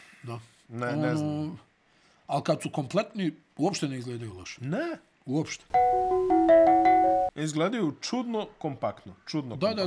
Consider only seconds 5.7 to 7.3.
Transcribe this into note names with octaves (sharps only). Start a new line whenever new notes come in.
B4 F#5
F#4
F#4
E4 F#5
C#5 E5
E4 F#5
F#4 F#5
C#5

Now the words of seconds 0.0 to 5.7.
Da. Ne, ne znam. Ali kad su kompletni, uopšte ne izgledaju loše. Ne, Uopšte.